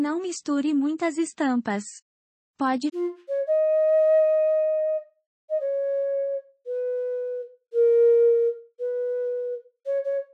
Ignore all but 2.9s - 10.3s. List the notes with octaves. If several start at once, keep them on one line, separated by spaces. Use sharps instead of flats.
F4
C#5
D#5
D#5
C#5
B4
A#4
B4
C#5
C#5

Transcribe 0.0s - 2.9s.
não misture muitas estampas. Pode